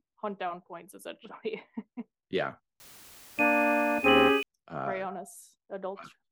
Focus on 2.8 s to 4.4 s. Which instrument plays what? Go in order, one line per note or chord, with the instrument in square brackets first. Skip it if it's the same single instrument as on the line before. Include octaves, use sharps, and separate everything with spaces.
[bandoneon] A#3 D4 [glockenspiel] D#7
[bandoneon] D#2 C4 [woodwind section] C#4 G4 G#4 [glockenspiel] D#7 F#7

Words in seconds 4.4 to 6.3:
Uh, Prey on us adults.